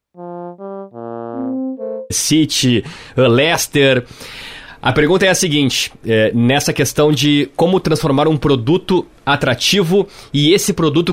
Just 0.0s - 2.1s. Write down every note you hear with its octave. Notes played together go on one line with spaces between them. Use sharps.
F3
G3
A#2
C4
A3 A#4 C5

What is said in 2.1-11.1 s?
City, Leicester. A pergunta é a seguinte: é, nessa questão de como transformar um produto atrativo e esse produto